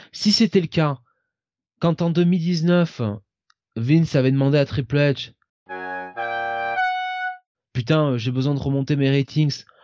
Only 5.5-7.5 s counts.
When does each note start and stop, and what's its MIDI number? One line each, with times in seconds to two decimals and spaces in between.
5.69 6.05 42
5.69 6.05 54
5.69 6.05 80
6.16 6.76 46
6.16 6.76 79
6.76 7.28 78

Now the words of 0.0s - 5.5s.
Si c'était le cas quand en 2019 Vince avait demandé à Triple H,